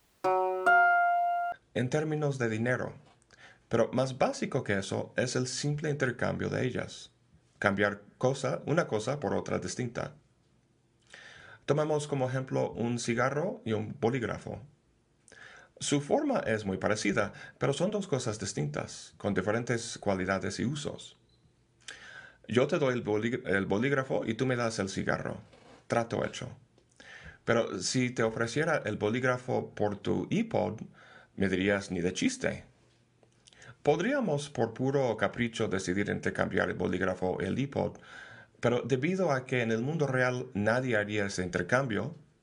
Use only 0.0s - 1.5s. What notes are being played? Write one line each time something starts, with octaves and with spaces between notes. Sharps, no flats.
F#3
F5